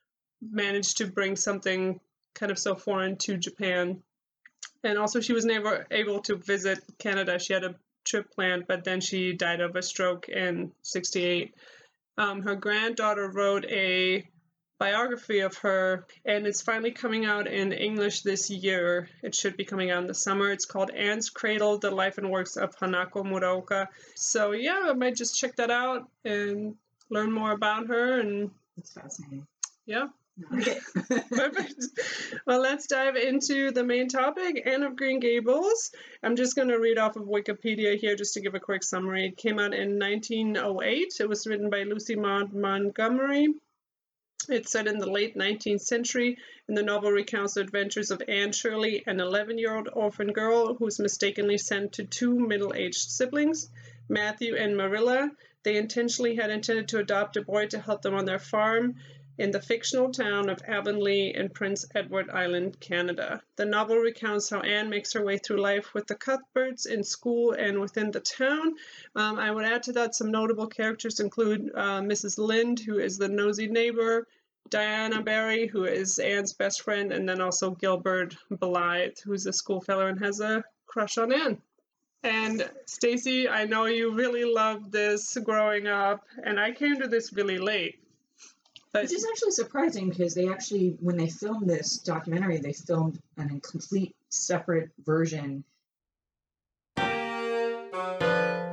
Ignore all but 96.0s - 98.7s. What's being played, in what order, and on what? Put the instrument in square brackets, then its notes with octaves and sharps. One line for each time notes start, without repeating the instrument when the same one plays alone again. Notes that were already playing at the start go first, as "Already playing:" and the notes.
[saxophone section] A#3 [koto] G4
[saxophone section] F#3
[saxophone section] D3 B4 [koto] F3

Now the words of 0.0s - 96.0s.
managed to bring something kind of so foreign to Japan and also she was never able to visit Canada. She had a trip planned, but then she died of a stroke in '68. Um, her granddaughter wrote a biography of her, and it's finally coming out in English this year. It should be coming out in the summer. It's called Anne's Cradle: The Life and Works of Hanako Muraoka. So yeah, I might just check that out and learn more about her. And That's fascinating. yeah, Okay. Perfect. Well, let's dive into the main topic Anne of Green Gables. I'm just going to read off of Wikipedia here just to give a quick summary. It came out in 1908. It was written by Lucy Maud Montgomery. It's set in the late 19th century, and the novel recounts the adventures of Anne Shirley, an 11 year old orphan girl who is mistakenly sent to two middle aged siblings, Matthew and Marilla. They intentionally had intended to adopt a boy to help them on their farm in the fictional town of Avonlea in Prince Edward Island, Canada. The novel recounts how Anne makes her way through life with the Cuthberts in school and within the town. Um, I would add to that some notable characters include uh, Mrs. Lynde, who is the nosy neighbor, Diana Barry, who is Anne's best friend, and then also Gilbert Blythe, who's a schoolfellow and has a crush on Anne. And Stacy, I know you really loved this growing up, and I came to this really late. But Which is actually surprising because they actually, when they filmed this documentary, they filmed an incomplete separate version